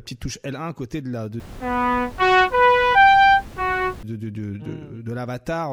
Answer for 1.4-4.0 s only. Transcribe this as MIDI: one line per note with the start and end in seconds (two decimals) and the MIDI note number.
1.62 2.05 59
2.20 2.44 66
2.53 2.93 71
2.95 3.37 79
3.58 3.88 66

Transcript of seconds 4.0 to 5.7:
de de de, de- Mm. de l'avatar